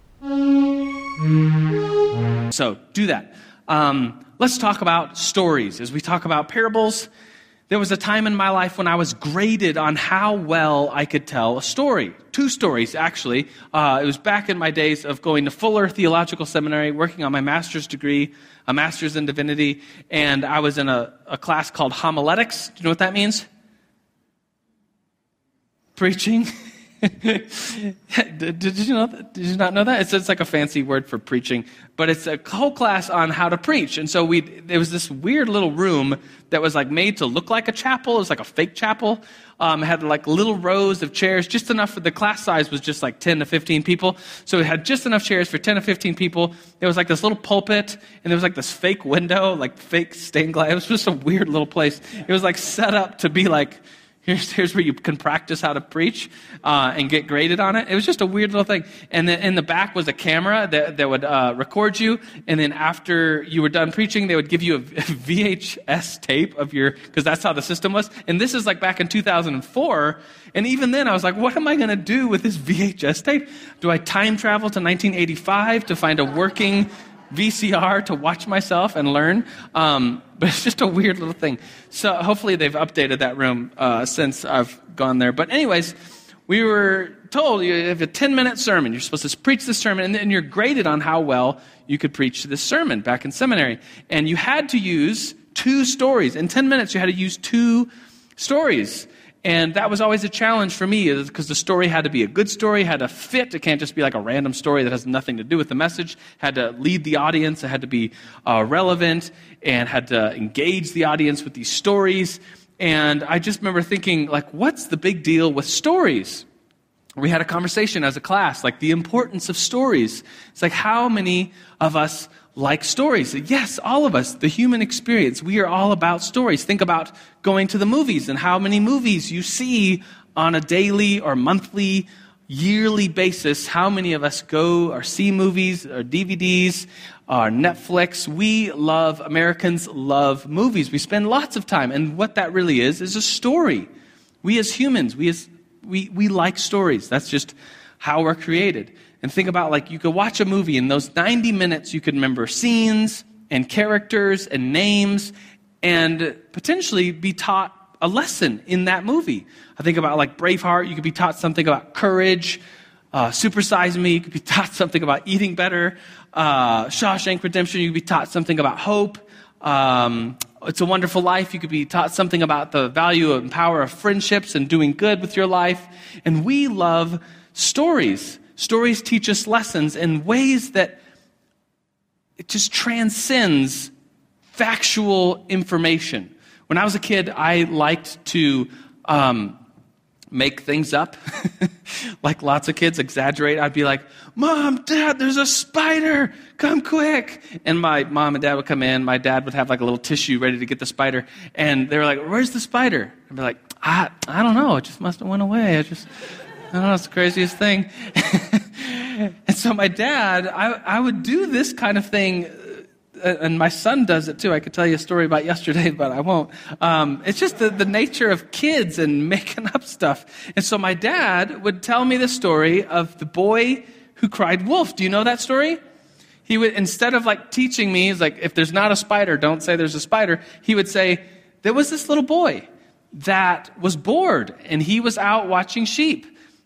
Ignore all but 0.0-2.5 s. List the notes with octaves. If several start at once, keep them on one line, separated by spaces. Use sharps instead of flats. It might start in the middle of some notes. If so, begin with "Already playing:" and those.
C#4
C#6
D#3
G#4
A#2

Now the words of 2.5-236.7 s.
So do that. Um, let's talk about stories. As we talk about parables, there was a time in my life when I was graded on how well I could tell a story. Two stories, actually. Uh, it was back in my days of going to Fuller Theological Seminary, working on my master's degree, a master's in divinity, and I was in a, a class called homiletics. Do you know what that means? Preaching. did, did, you know that? Did you not know that? It's, it's like a fancy word for preaching, but it's a whole class on how to preach. And so we, there was this weird little room that was like made to look like a chapel. It was like a fake chapel. Um, had like little rows of chairs, just enough for the class size was just like 10 to 15 people. So it had just enough chairs for 10 to 15 people. There was like this little pulpit, and there was like this fake window, like fake stained glass. It was just a weird little place. It was like set up to be like Here's, here's where you can practice how to preach uh, and get graded on it. It was just a weird little thing. And then in the back was a camera that, that would uh, record you. And then after you were done preaching, they would give you a VHS tape of your, because that's how the system was. And this is like back in 2004. And even then, I was like, what am I going to do with this VHS tape? Do I time travel to 1985 to find a working VCR to watch myself and learn. Um, but it's just a weird little thing. So hopefully they've updated that room uh, since I've gone there. But, anyways, we were told you have a 10 minute sermon. You're supposed to preach this sermon, and then you're graded on how well you could preach this sermon back in seminary. And you had to use two stories. In 10 minutes, you had to use two stories. And that was always a challenge for me because the story had to be a good story, had to fit. It can't just be like a random story that has nothing to do with the message. Had to lead the audience. It had to be uh, relevant and had to engage the audience with these stories. And I just remember thinking, like, what's the big deal with stories? We had a conversation as a class, like the importance of stories. It's like, how many of us like stories. Yes, all of us, the human experience, we are all about stories. Think about going to the movies and how many movies you see on a daily or monthly, yearly basis. How many of us go or see movies or DVDs or Netflix? We love, Americans love movies. We spend lots of time. And what that really is, is a story. We as humans, we as, we, we like stories. That's just how we're created and think about like you could watch a movie in those 90 minutes you could remember scenes and characters and names and potentially be taught a lesson in that movie. I think about like Braveheart, you could be taught something about courage. Uh, Supersize Me, you could be taught something about eating better. Uh, Shawshank Redemption, you could be taught something about hope. Um, it's a Wonderful Life, you could be taught something about the value and power of friendships and doing good with your life. And we love stories. Stories teach us lessons in ways that it just transcends factual information. When I was a kid, I liked to um, make things up. like lots of kids exaggerate. I'd be like, Mom, Dad, there's a spider. Come quick. And my mom and dad would come in. My dad would have like a little tissue ready to get the spider. And they were like, Where's the spider? I'd be like, I, I don't know. It just must have went away. I just, I don't know. It's the craziest thing. and so my dad, I, I would do this kind of thing uh, and my son does it too. I could tell you a story about yesterday, but I won't. Um, it's just the, the nature of kids and making up stuff. And so my dad would tell me the story of the boy who cried wolf. Do you know that story? He would, instead of like teaching me, he's like, if there's not a spider, don't say there's a spider. He would say, there was this little boy that was bored and he was out watching sheep.